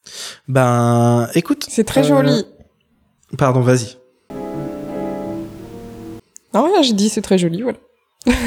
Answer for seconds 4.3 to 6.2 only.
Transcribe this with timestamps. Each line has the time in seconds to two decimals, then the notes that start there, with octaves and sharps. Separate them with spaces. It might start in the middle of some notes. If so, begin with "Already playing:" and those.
Already playing: D3 G3 C4 E4 G#4
4.53 D3
4.88 G3 C4 E4 G#4
5.23 A2
5.58 F#3 A#3
5.92 A2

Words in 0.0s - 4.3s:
Ben écoute C'est très euh, joli. pardon vas-y.